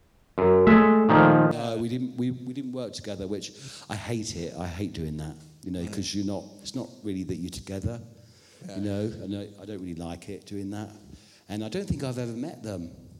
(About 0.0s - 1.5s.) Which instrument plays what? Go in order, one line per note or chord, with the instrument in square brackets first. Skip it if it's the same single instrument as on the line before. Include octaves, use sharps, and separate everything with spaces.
[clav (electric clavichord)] F#2
[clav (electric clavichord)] G#3 E5 [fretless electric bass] A3
[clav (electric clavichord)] A#2 D#3 F3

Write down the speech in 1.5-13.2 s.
No, we didn't. We, we didn't work together, which I hate it. I hate doing that. You know, because you're not. It's not really that you're together. You know, and I, I don't really like it doing that. And I don't think I've ever met them.